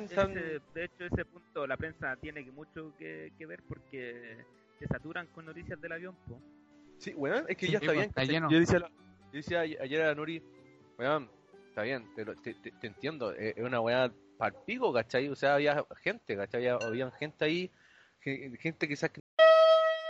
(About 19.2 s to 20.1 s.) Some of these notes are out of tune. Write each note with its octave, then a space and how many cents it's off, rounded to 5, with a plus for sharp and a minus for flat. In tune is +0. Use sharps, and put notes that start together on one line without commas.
E5 -40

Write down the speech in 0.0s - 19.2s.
están. Ese- de hecho, ese punto la prensa tiene que mucho que, que ver porque se saturan con noticias del avión, po. Sí, weón, es que Sí, ya está pues, bien. está ¿cachai? lleno. Yo decía, la- yo decía a- ayer a Nuri, weón, está bien, te, lo- te, te- te entiendo, es es una weá palpico, ¿cachai? O sea, había gente, ¿cachai? Había, había gente ahí, ge- gente quizás que